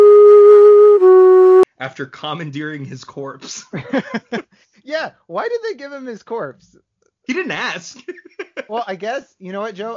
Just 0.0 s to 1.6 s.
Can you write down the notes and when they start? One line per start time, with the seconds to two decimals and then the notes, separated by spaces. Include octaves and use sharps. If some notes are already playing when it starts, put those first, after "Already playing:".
Already playing: G#4
1.00 F#4